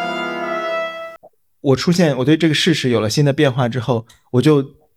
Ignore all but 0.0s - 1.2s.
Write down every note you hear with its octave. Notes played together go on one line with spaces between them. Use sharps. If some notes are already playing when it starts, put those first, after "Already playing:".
Already playing: F3 G#3 B3 E4 F5
E5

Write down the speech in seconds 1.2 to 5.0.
我出现，我对这个事实有了新的变化之后，我就